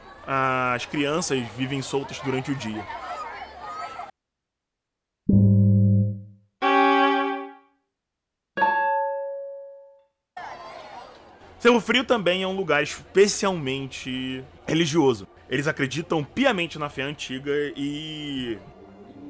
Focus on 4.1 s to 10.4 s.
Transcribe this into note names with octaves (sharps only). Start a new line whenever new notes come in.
G#2 G3
C#4 G4
C#5 A5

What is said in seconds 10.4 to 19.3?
Cerro Frio também é um lugar especialmente religioso. Eles acreditam piamente na fé antiga e.